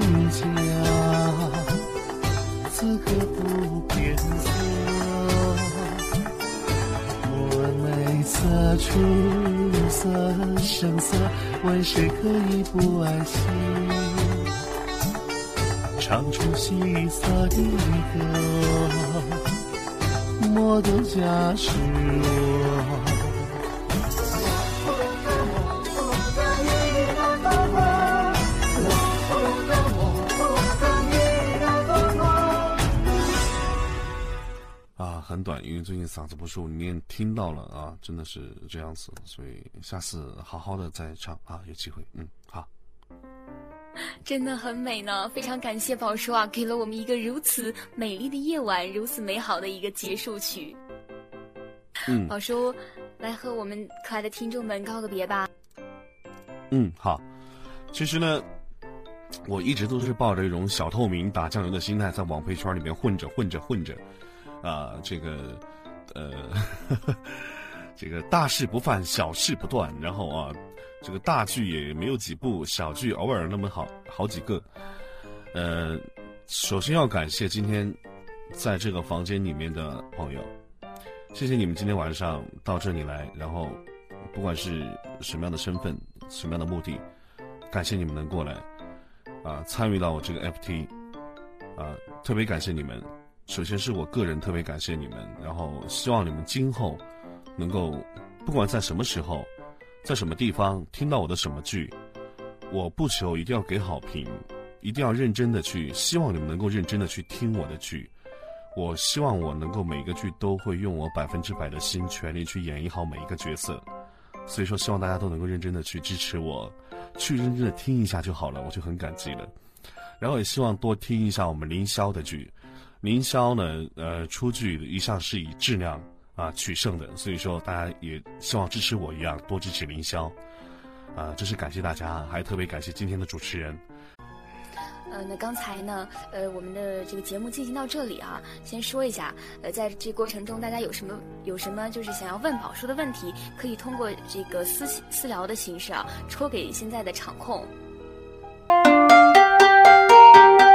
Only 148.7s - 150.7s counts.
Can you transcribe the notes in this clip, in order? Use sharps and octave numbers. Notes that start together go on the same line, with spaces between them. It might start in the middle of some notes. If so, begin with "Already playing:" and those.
Already playing: F4
D4
F5
G4
G4
F5
A#4
G4
G4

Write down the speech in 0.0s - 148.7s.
家，此刻不变色。我内色、出色、声色，问谁可以不爱惜？唱出喜色的歌，莫等嫁时。很短，因为最近嗓子不舒服，你也听到了啊，真的是这样子，所以下次好好的再唱啊，有机会，嗯，好。真的很美呢，非常感谢宝叔啊，给了我们一个如此美丽的夜晚，如此美好的一个结束曲。嗯，宝叔，来和我们可爱的听众们告个别吧。嗯，好。其实呢，我一直都是抱着一种小透明打酱油的心态，在网配圈里面混着混着混着。啊，这个，呃，这个大事不犯，小事不断。然后啊，这个大剧也没有几部，小剧偶尔那么好好几个。呃，首先要感谢今天在这个房间里面的朋友，谢谢你们今天晚上到这里来，然后不管是什么样的身份、什么样的目的，感谢你们能过来 啊，参与到我这个 FT 啊，特别感谢你们。首先是我个人特别感谢你们，然后希望你们今后能够，不管在什么时候，在什么地方听到我的什么剧，我不求一定要给好评，一定要认真的去，希望你们能够认真的去听我的剧。我希望我能够每个剧都会用我百分之百的心全力去演绎好每一个角色，所以说希望大家都能够认真的去支持我，去认真的听一下就好了，我就很感激了。然后也希望多听一下我们凌霄的剧。凌霄呢，呃，出剧一向是以质量啊取胜的，所以说大家也希望支持我一样，多支持凌霄。啊，这是感谢大家，还特别感谢今天的主持人。呃，那刚才呢，呃，我们的这个节目进行到这里啊，先说一下，呃，在这过程中大家有什么有什么就是想要问宝叔的问题，可以通过这个私私聊的形式啊，戳给现在的场控。